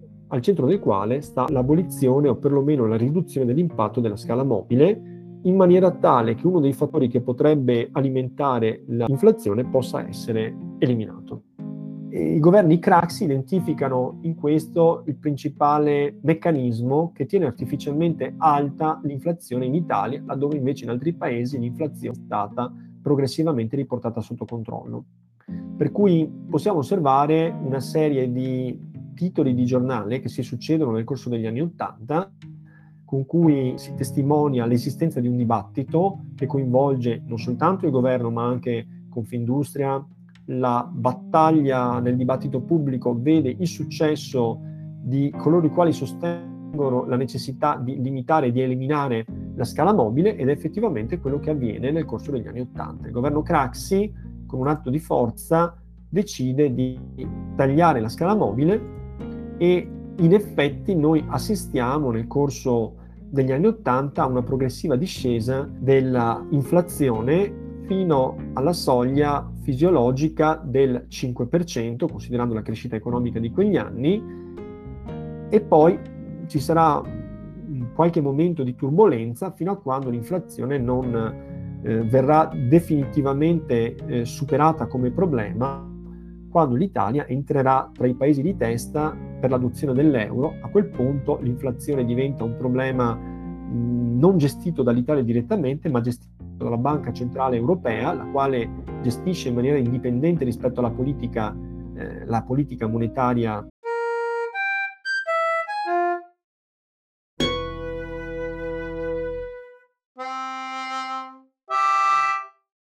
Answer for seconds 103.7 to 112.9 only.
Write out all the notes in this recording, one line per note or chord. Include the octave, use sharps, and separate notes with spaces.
A#4
G5
G6
E5
G#5
F4
F1 E3 B4 C#6
C4
G4 E5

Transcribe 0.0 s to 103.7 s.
al centro del quale sta l'abolizione o perlomeno la riduzione dell'impatto della scala mobile, in maniera tale che uno dei fattori che potrebbe alimentare l'inflazione possa essere eliminato. I governi Craxi identificano in questo il principale meccanismo che tiene artificialmente alta l'inflazione in Italia, laddove invece in altri paesi l'inflazione è stata progressivamente riportata sotto controllo. Per cui possiamo osservare una serie di titoli di giornale che si succedono nel corso degli anni Ottanta, con cui si testimonia l'esistenza di un dibattito che coinvolge non soltanto il governo ma anche Confindustria, la battaglia nel dibattito pubblico vede il successo di coloro i quali sostengono la necessità di limitare e di eliminare la scala mobile ed è effettivamente quello che avviene nel corso degli anni Ottanta. Il governo Craxi, con un atto di forza, decide di tagliare la scala mobile e in effetti noi assistiamo nel corso degli anni Ottanta a una progressiva discesa dell'inflazione fino alla soglia fisiologica del 5%, considerando la crescita economica di quegli anni, e poi ci sarà qualche momento di turbolenza fino a quando l'inflazione non eh, verrà definitivamente eh, superata come problema quando l'Italia entrerà tra i paesi di testa per l'adozione dell'euro. A quel punto l'inflazione diventa un problema mh, non gestito dall'Italia direttamente, ma gestito dalla Banca Centrale Europea, la quale gestisce in maniera indipendente rispetto alla politica, eh, la politica monetaria